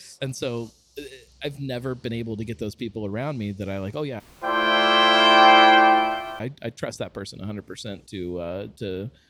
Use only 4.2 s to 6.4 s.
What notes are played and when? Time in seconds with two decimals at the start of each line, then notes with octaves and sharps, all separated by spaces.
4.44 A3 E4 F4 C5 D5 G5